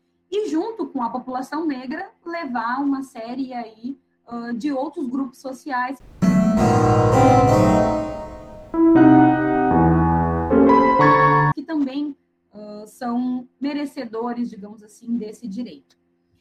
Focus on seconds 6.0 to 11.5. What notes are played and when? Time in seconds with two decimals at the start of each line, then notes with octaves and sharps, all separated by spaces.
6.22 F#3 G#3 A3 B3
6.57 A#1 G#2 B2 D3 D#3 F3
7.12 C#3 B3 C4
7.48 F#3 A3 D#4
8.74 E4
8.95 C3 D#4 F#5 F#6
9.71 E2
10.50 A#3 C#4 G4 A4 C5
10.67 C5 B5
10.99 D3 A#5 C#6 G#6 A6